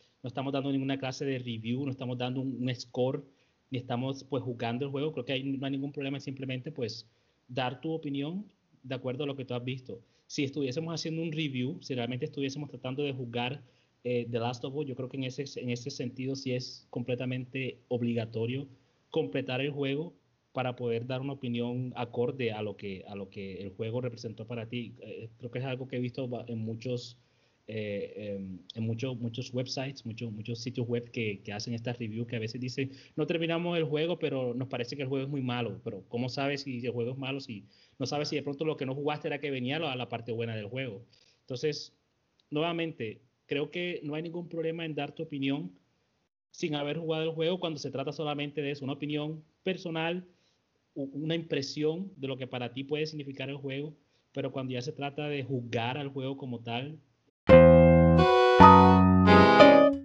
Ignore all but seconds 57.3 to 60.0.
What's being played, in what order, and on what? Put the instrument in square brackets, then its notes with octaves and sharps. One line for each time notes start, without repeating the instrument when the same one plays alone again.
[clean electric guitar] E2 G2 [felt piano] C5
[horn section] F#4 B4
[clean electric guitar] F#2 [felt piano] A5 A#5 D#6
[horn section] C3 E3 G#3
[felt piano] C#4 [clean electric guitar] D5 D#5